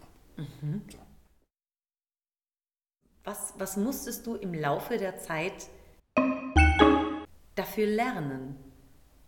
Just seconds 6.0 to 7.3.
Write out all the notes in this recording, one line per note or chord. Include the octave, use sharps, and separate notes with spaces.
C4 D#5
D#2 G5 F#6 C#7 E7
C#4 D#4 G#4 G#5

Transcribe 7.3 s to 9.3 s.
dafür lernen,